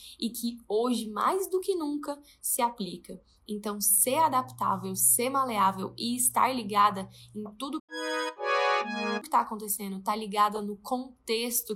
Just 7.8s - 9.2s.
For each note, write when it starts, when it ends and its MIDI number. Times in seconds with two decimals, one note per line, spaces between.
7.91 8.28 63
7.91 8.28 71
7.91 8.28 92
8.39 8.81 66
8.39 8.81 68
8.39 8.81 71
8.39 8.81 73
8.39 8.81 74
8.39 8.81 80
8.82 9.17 56
8.82 9.17 58
8.82 9.17 80